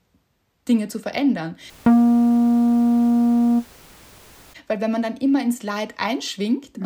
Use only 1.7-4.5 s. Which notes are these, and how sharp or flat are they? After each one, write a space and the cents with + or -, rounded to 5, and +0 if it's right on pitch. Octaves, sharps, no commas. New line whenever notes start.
A#3 +30